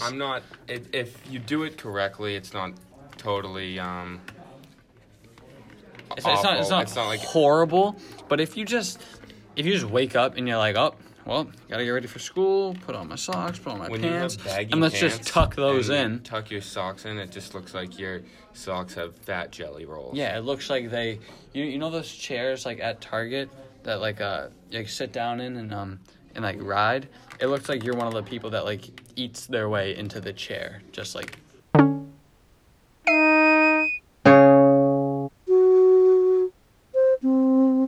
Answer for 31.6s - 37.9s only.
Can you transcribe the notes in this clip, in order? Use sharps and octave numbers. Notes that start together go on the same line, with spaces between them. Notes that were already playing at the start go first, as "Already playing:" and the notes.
D3 C#4
D#4 E5 C7 D#7
C#3 G#4 C#5
F#4
C5
C4